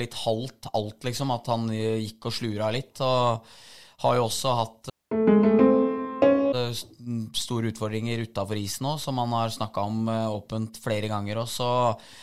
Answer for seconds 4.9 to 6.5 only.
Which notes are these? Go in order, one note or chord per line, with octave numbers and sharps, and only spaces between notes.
A3
G#3
A3
C4
C#4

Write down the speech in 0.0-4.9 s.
litt halvt alt, liksom. At han gikk og slura litt. Og har jo også hatt